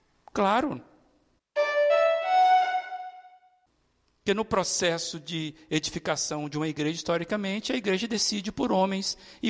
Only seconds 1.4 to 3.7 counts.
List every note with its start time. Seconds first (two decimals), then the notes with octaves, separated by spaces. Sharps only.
1.56 D5
1.90 E5
2.24 F#5